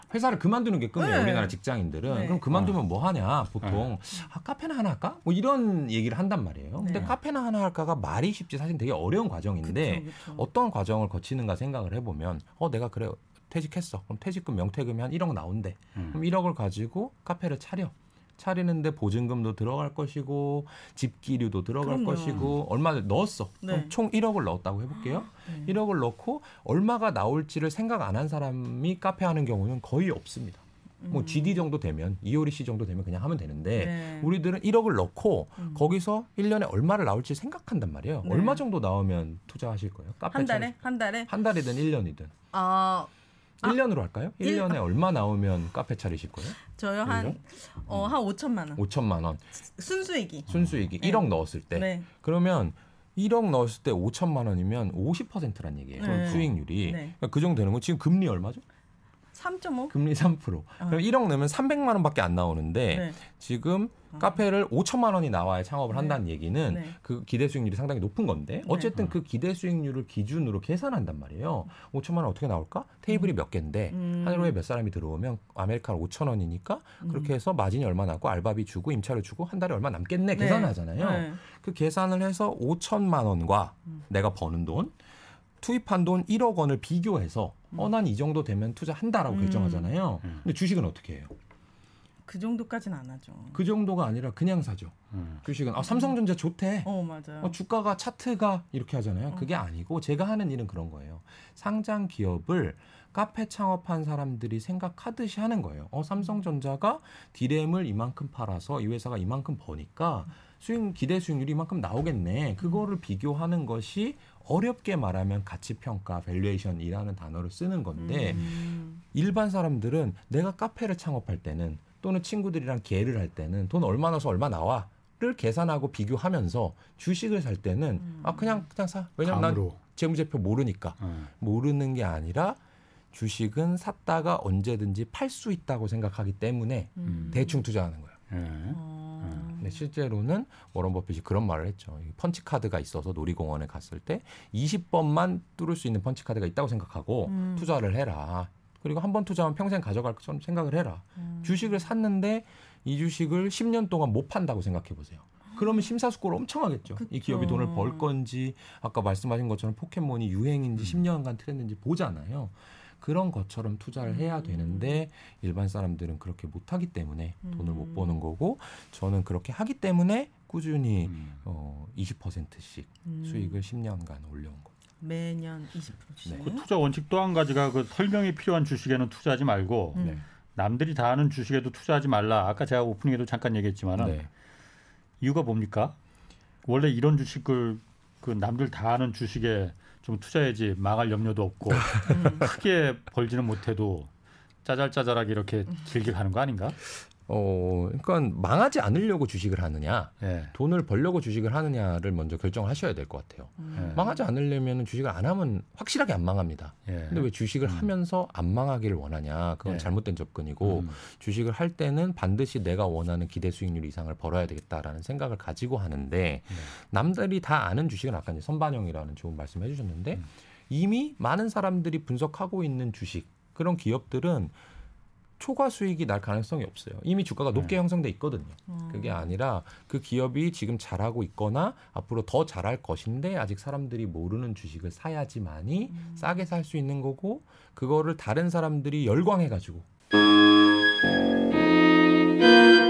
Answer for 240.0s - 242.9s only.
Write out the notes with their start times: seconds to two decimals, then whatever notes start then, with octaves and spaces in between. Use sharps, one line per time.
240.13 G#2 G#6
241.03 F#1
241.52 F2 D#4
242.41 A#3 F4 B4 G6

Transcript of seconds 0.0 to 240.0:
회사를 그만두는 게 꿈이에요. 네. 우리나라 직장인들은. 네. 그럼 그만두면 뭐 하냐, 보통. 아, 카페나 하나 할까? 뭐 이런 얘기를 한단 말이에요. 근데 네. 카페나 하나 할까가 말이 쉽지 사실 되게 어려운 과정인데 그쵸, 그쵸. 어떤 과정을 거치는가 생각을 해보면 어, 내가 그래. 퇴직했어. 그럼 퇴직금 명퇴금이 한 1억 나온대. 음. 그럼 1억을 가지고 카페를 차려. 차리는데 보증금도 들어갈 것이고 집기류도 들어갈 그럼요. 것이고 얼마를 넣었어. 그럼 네. 총 1억을 넣었다고 해볼게요. 1억을 넣고 얼마가 나올지를 생각 안 한 사람이 카페 하는 경우는 거의 없습니다. 뭐 GD 정도 되면 이효리 씨 정도 되면 그냥 하면 되는데 음. 네. 우리들은 1억을 넣고 거기서 1년에 얼마를 나올지 생각한단 말이에요. 네. 얼마 정도 나오면 투자하실 거예요? 카페 한 달에 차리- 한 달에 한 달이든 1년이든. 아 1년으로 할까요? 일- 1년에 얼마 나오면 카페 차리실 거예요? 저요 한어 한 5천만 원 5천만 원. 순수익이 순수익이 네. 1억 넣었을 때. 네. 그러면 1억 넣었을 때 5천만 원이면 50%란 얘기예요. 네. 수익률이. 네. 그러니까 그 정도 되는 건 지금 금리 얼마죠? 3.5 금리 3%. 그럼 1억 넣으면 300만 원밖에 안 나오는데 네. 지금 카페를 5천만 원이 나와야 창업을 네. 한다는 얘기는 네. 그 기대 수익률이 상당히 높은 건데 어쨌든 그 기대 수익률을 기준으로 계산한단 말이에요. 5천만 원 어떻게 나올까? 테이블이 몇 개인데 음. 하루에 몇 사람이 들어오면 아메리카노 5천 원이니까 그렇게 해서 마진이 얼마 나고 알바비 주고 임차료 주고 한 달에 얼마 남겠네 네. 계산하잖아요. 네. 그 계산을 해서 5천만 원과 내가 버는 돈, 투입한 돈 1억 원을 비교해서 어난 이 정도 되면 투자한다라고 음. 결정하잖아요. 근데 주식은 어떻게 해요? 그 정도까지는 안 하죠. 그 정도가 아니라 그냥 사죠. 음. 주식은 아 삼성전자 좋대. 어 맞아요. 어, 주가가 차트가 이렇게 하잖아요. 그게 아니고 제가 하는 일은 그런 거예요. 상장 기업을 카페 창업한 사람들이 생각하듯이 하는 거예요. 어, 삼성전자가 디램을 이만큼 팔아서 이 회사가 이만큼 버니까 수익 기대 수익률이 이만큼 나오겠네. 그거를 비교하는 것이 어렵게 말하면 가치 평가, valuation이라는 단어를 쓰는 건데 음. 일반 사람들은 내가 카페를 창업할 때는 또는 친구들이랑 계를 할 때는 돈 얼마 넣어서 얼마 나와 를 계산하고 비교하면서 주식을 살 때는 아 그냥 그냥 사 왜냐면 난 감으로. 재무제표 모르니까 어. 모르는 게 아니라 주식은 샀다가 언제든지 팔 수 있다고 생각하기 때문에 음. 대충 투자하는 거예요. 근데 실제로는 워런 버핏이 그런 말을 했죠. 이 펀치 카드가 있어서 놀이공원에 갔을 때 20번만 뚫을 수 있는 펀치 카드가 있다고 생각하고 음. 투자를 해라. 그리고 한 번 투자하면 평생 가져갈 것처럼 생각을 해라. 음. 주식을 샀는데 이 주식을 10년 동안 못 판다고 생각해 보세요. 그러면 심사숙고를 엄청 하겠죠. 이 그쵸. 기업이 돈을 벌 건지 아까 말씀하신 것처럼 포켓몬이 유행인지 10년간 트렌드인지 보잖아요. 그런 것처럼 투자를 해야 되는데 일반 사람들은 그렇게 못 하기 때문에 돈을 못 버는 거고 저는 그렇게 하기 때문에 꾸준히 음. 어 20%씩 음. 수익을 10년간 올려온 거. 매년 20% 주시네요. 그 투자 원칙 또 한 가지가 그 설명이 필요한 주식에는 투자하지 말고 음. 네. 남들이 다 하는 주식에도 투자하지 말라. 아까 제가 오프닝에도 잠깐 얘기했지만은 네. 이유가 뭡니까? 원래 이런 주식을 그 남들 다 하는 주식에 좀 투자해야지 망할 염려도 없고 음. 크게 벌지는 못해도 짜잘짜잘하게 이렇게 길게 가는 거 아닌가? 어, 그러니까 망하지 않으려고 주식을 하느냐, 예. 돈을 벌려고 주식을 하느냐를 먼저 결정을 하셔야 될 것 같아요. 예. 망하지 않으려면 주식을 안 하면 확실하게 안 망합니다. 예. 근데 왜 주식을 하면서 안 망하기를 원하냐? 그건 예. 잘못된 접근이고 음. 주식을 할 때는 반드시 내가 원하는 기대 수익률 이상을 벌어야 되겠다라는 생각을 가지고 하는데 네. 남들이 다 아는 주식은 아까 이제 선반영이라는 좋은 말씀 해주셨는데 음. 이미 많은 사람들이 분석하고 있는 주식 그런 기업들은 초과 수익이 날 가능성이 없어요. 이미 주가가 높게 네. 형성돼 있거든요. 음. 그게 아니라 그 기업이 지금 잘하고 있거나 앞으로 더 잘할 것인데 아직 사람들이 모르는 주식을 사야지만이 음. 싸게 살 수 있는 거고 그거를 다른 사람들이 열광해 가지고